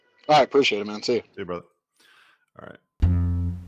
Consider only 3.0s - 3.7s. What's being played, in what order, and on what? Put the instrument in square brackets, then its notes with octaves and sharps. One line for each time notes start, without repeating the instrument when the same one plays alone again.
[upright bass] F2